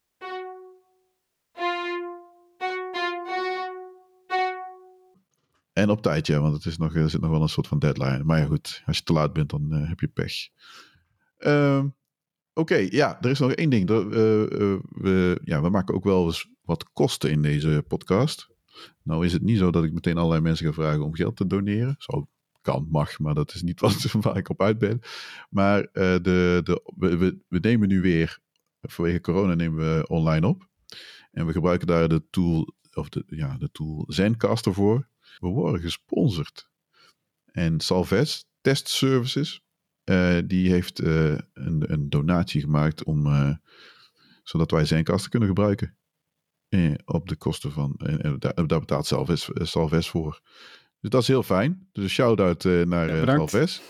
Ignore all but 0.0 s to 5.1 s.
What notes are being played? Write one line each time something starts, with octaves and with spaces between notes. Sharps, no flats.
F#4
F4
F#4
F4
F#4
F#4